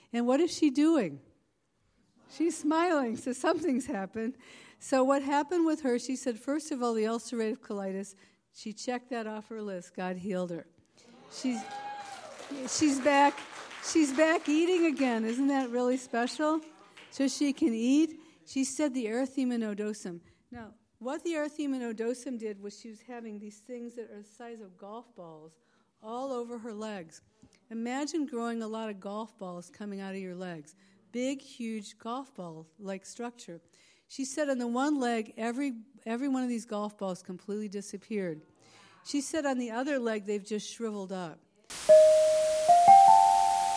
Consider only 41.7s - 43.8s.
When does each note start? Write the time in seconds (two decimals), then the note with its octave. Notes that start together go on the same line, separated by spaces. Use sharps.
41.89 D#5
42.69 F5
42.88 G5
43.08 A5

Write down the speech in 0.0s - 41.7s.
and what is she doing? She's smiling, so something's happened. So, what happened with her, she said, first of all, the ulcerative colitis, she checked that off her list. God healed her. She's she's back. She's back eating again. Isn't that really special? So she can eat. She said the erythema nodosum. Now, what the erythema did was she was having these things that are the size of golf balls all over her legs. Imagine growing a lot of golf balls coming out of your legs. Big, huge golf ball like structure. She said on the one leg, every, every one of these golf balls completely disappeared. She said on the other leg, they've just shriveled up.